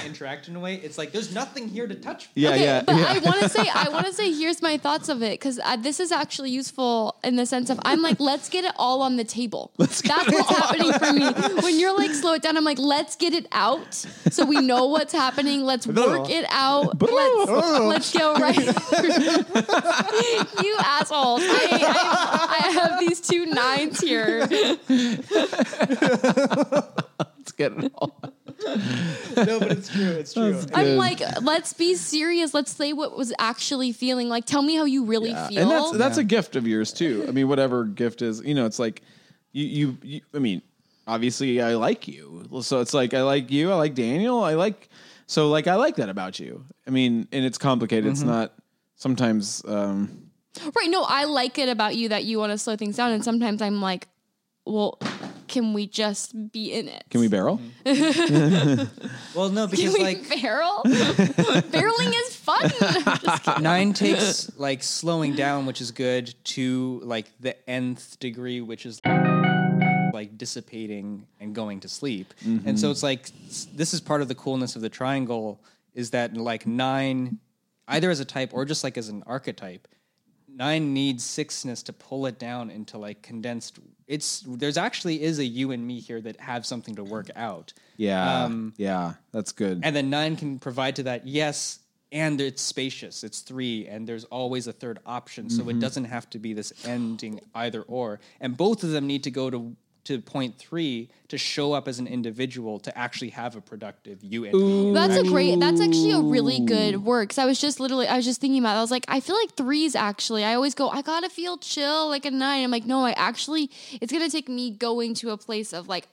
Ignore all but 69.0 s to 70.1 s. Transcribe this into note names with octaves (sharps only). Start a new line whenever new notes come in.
C3 D#3 F#3 C4 D#4 F#5
D#5
F#5
F#5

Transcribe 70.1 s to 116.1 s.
like dissipating and going to sleep. Mm-hmm. And so it's like s- this is part of the coolness of the triangle is that like nine, either as a type or just like as an archetype, nine needs sixness to pull it down into like condensed. It's there's actually is a you and me here that have something to work out. Yeah. Um, yeah, that's good. And then nine can provide to that, yes, and it's spacious. It's three, and there's always a third option. So it doesn't have to be this ending either or. And both of them need to go to to point three to show up as an individual to actually have a productive you and me. That's a great. That's actually a really good word. Because I was just literally, I was just thinking about. it. I was like, I feel like threes. Actually, I always go. I gotta feel chill, like a nine. I'm like, no, I actually, it's gonna take me going to a place of like,